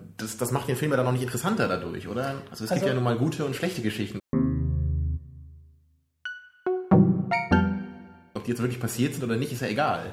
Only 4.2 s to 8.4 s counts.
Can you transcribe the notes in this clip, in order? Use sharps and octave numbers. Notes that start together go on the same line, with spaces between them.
D#2 C3
F#6
F#4
G#2 C3 D#3 E3 F#3 G3
F5 A#5 C#7 D7
F2 G3 B3 A5 F6 G6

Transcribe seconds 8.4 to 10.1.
Ob die jetzt wirklich passiert sind oder nicht, ist ja egal.